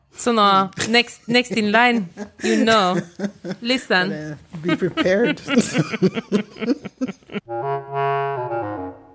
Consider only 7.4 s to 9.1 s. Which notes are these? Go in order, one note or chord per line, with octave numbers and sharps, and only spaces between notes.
A#2
C#3
C#3
B2
A#2
G#2
F#2